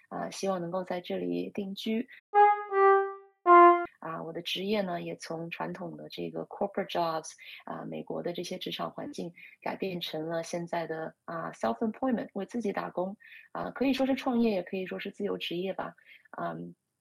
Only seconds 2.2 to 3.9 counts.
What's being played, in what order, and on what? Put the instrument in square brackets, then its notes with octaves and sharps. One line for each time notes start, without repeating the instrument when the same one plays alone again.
[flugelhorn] G#4
G4
F4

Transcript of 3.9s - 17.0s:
啊，我的职业呢也从传统的这个 corporate jobs 啊，美国的这些职场环境，改变成了现在的啊 self employment 为自己打工。啊，可以说是创业，也可以说是自由职业业吧。嗯，